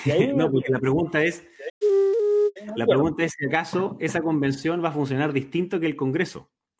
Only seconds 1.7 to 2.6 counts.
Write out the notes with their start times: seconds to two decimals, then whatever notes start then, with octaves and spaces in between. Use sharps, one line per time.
1.82 G#4
1.89 G4
2.14 A#4
2.20 G#4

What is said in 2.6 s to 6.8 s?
la pregunta es si acaso esa convención va a funcionar distinto que el Congreso.